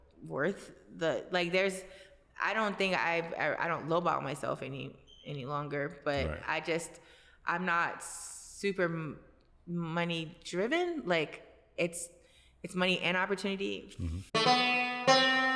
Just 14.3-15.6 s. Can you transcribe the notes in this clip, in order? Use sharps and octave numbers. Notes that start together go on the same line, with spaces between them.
A3
B3
C4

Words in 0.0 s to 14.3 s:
worth the like there's i don't think i've i, I don't lowball myself any any longer but Right. i just i'm not super money driven like it's it's money and opportunity Mm-hmm.